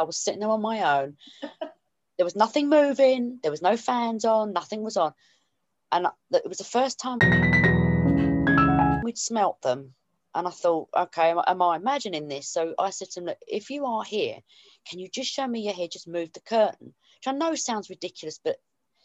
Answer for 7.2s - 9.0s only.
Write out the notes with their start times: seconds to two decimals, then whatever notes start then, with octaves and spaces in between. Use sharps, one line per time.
7.21 E2 B2 F#3 A#6
7.32 A#6
7.43 B6
7.53 B6
7.63 E2 B2 F#3 A#6
8.05 C#2 C#3 E3
8.47 C#2 C#3 E3 G#6
8.58 E6
8.68 F#5
8.79 G#5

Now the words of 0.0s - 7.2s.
was sitting there on my own. there was nothing moving. There was no fans on. Nothing was on, and it was the first time